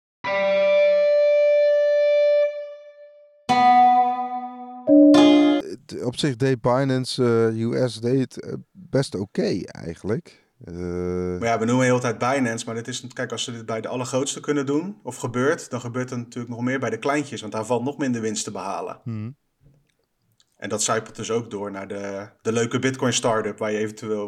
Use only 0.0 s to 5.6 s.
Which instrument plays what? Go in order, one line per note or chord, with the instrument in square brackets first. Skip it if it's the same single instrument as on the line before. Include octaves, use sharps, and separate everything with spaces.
[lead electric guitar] D5 B5
[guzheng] B3
[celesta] D4 C#5 D#5
[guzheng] F4 G#4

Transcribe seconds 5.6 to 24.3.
op zich deed Binance US deed het best oké eigenlijk. Uh... Maar ja, we noemen heel tijd Binance, maar dit is, kijk, als ze dit bij de allergrootste kunnen doen, of gebeurt, dan gebeurt het natuurlijk nog meer bij de kleintjes, want daar valt nog minder winst te behalen. Hmm. En dat zijpelt dus ook door naar de, de leuke Bitcoin startup, waar je eventueel